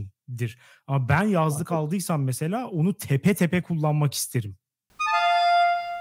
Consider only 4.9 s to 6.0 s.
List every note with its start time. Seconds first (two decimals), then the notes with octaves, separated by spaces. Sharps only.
5.00 D#6
5.07 A5
5.13 F5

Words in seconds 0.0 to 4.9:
içindir. Ama ben yazlık aldıysam mesela onu tepe tepe kullanmak isterim.